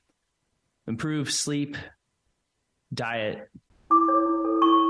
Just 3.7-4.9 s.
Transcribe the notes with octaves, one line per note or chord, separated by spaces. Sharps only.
E4 D6
A4 C#5
E4
A4 C#5
E4 C#6